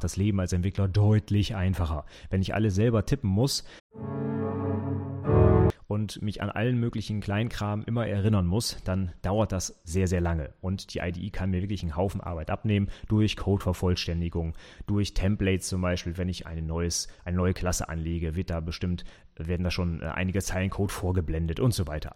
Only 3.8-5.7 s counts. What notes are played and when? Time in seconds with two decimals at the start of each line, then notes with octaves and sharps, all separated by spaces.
3.94 G2 C#3 A3
5.24 B1 E2 G#2 D3 F#3 G#3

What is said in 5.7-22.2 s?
und mich an allen möglichen Kleinkram immer erinnern muss, dann dauert das sehr, sehr lange. Und die IDE kann mir wirklich einen Haufen Arbeit abnehmen durch Codevervollständigung, durch Templates zum Beispiel, wenn ich eine, neues, eine neue Klasse anlege, wird da bestimmt, werden da schon äh, einige Zeilen Code vorgeblendet und so weiter.